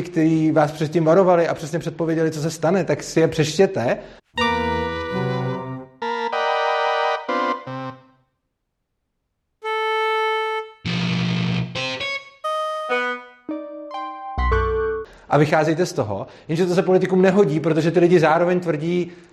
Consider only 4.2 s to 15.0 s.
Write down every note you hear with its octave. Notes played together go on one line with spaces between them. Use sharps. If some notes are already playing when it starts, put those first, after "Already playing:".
E2 A#3 B4 A#5 D6
C3 F#3
A#3 A#4 A5 B5
A#4 D5 D#5 F#5 G5 B5
B3 C4 D4 F4 B4 C5
C3
A4
B1 F3
G4 C5
C#5
D#5
B3
D#4 D5
G5 C6
B1 F#5 C6 B6
F#2 A4 C#6 D6 F#6 G6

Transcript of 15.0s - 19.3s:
a vycházejte z toho. Jenže to se politikům nehodí, protože ty lidi zároveň tvrdí,